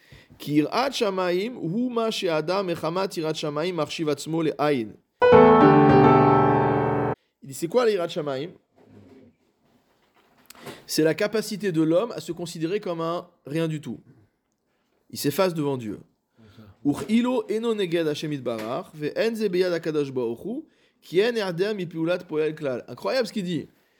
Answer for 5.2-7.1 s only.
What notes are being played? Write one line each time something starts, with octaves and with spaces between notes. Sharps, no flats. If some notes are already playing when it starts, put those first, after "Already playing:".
B4
E2 A3 A4
D3 G4
E1 G4
A3 A4